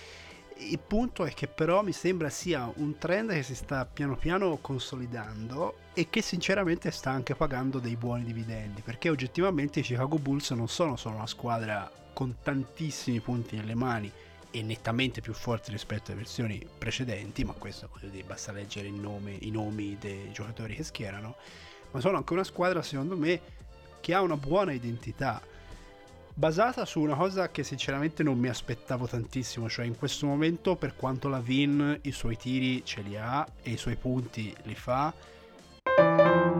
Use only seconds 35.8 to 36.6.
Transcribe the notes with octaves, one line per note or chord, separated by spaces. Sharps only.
C5
E3 D5
D5
F2 C5